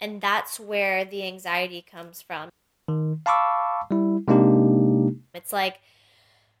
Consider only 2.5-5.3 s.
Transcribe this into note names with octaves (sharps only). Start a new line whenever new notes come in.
D#3
F5 A5 B5 C#6 D6 E6
G3 E4
C3 G#3 A#3 D4 D#4 G4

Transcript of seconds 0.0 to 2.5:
And that's where the anxiety comes from.